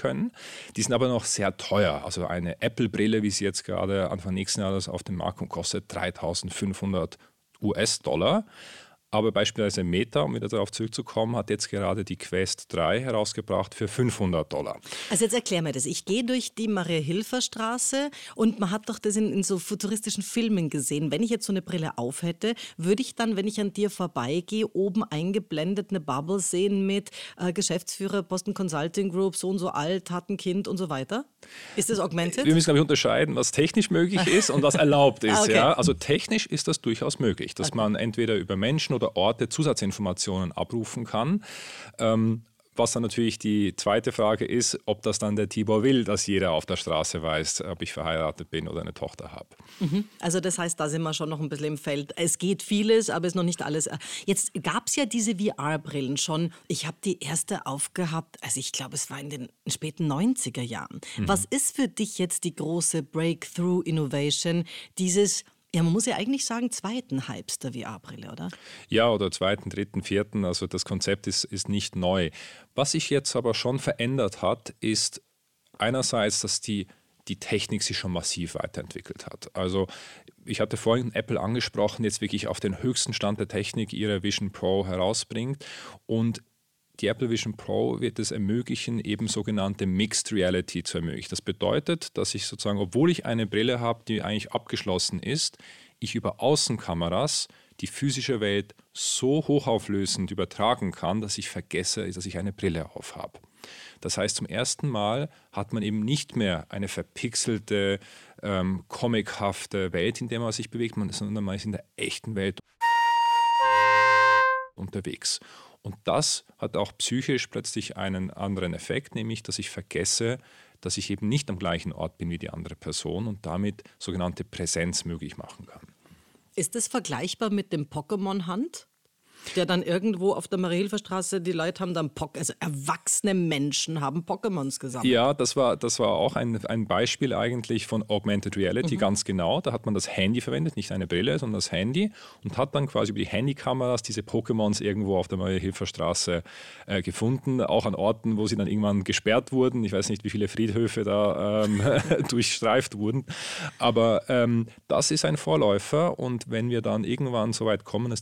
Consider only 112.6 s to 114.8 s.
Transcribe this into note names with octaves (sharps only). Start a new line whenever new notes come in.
A#5
C5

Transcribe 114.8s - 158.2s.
unterwegs. Und das hat auch psychisch plötzlich einen anderen Effekt, nämlich dass ich vergesse, dass ich eben nicht am gleichen Ort bin wie die andere Person und damit sogenannte Präsenz möglich machen kann. Ist das vergleichbar mit dem Pokémon-Hand? Der dann irgendwo auf der Mariehilferstraße, die Leute haben dann, Pock also erwachsene Menschen haben Pokémons gesammelt. Ja, das war, das war auch ein, ein Beispiel eigentlich von Augmented Reality, mhm. ganz genau. Da hat man das Handy verwendet, nicht eine Brille, sondern das Handy und hat dann quasi über die Handykameras diese Pokémons irgendwo auf der Mariehilferstraße äh, gefunden, auch an Orten, wo sie dann irgendwann gesperrt wurden. Ich weiß nicht, wie viele Friedhöfe da ähm, durchstreift wurden. Aber ähm, das ist ein Vorläufer und wenn wir dann irgendwann so weit kommen, dass